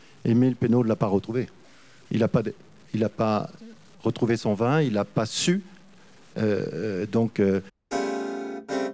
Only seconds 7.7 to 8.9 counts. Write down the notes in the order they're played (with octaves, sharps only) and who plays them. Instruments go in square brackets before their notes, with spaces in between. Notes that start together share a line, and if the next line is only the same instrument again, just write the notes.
[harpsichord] C#3 G3 A3 B3 F4 G#4
C#3 G3 A3 C4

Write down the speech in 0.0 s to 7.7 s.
Émile Pénaud ne l'a pas retrouvé. Il n'a pas, retrouvé son vin, il n'a pas su euh, euh, donc euh,